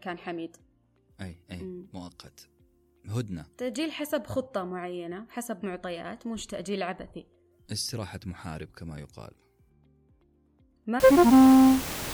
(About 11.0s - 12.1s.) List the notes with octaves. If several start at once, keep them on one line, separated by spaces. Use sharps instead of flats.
C5
C#4
F4
A#3
C4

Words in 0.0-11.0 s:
كان حميد. أي أي م. مؤقت. هدنة. تأجيل حسب خطة معينة حسب معطيات مش تأجيل عبثي. استراحة محارب كما يقال. ما